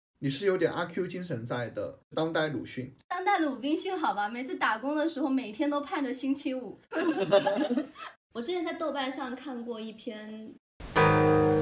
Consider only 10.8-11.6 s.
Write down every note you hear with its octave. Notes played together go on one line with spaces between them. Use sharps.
G#2 D#3 F#3 B4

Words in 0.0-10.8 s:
你是有点阿 Q 精神在的，当代鲁迅。当代鲁滨逊，好吧，每次打工的时候，每天都盼着星期五。我之前在豆瓣上看过一篇